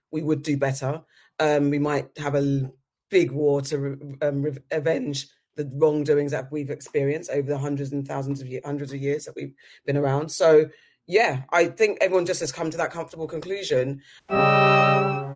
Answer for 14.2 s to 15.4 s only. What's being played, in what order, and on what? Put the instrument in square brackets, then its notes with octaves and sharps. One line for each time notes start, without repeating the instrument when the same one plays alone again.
[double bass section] C#3 [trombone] G3 [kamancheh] G4 E6 [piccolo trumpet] D#5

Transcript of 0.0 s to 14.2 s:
we would do better. Um, we might have a big war to re- um, re- avenge the wrongdoings that we've experienced over the hundreds and thousands of years, hundreds of years that we've been around. So, yeah, I think everyone just has come to that comfortable conclusion.